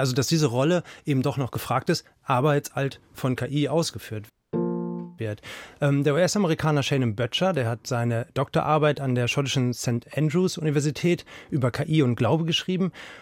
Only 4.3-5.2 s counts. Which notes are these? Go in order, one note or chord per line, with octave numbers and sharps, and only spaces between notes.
F3 A#3